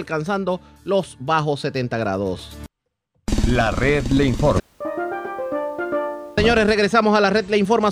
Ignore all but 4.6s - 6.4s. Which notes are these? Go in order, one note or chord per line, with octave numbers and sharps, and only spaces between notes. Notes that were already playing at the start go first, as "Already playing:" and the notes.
D5
D#4 D#5
F4 F5
G4 G5
G4 G5
C5
D4 D5
F4 F5
D4 D5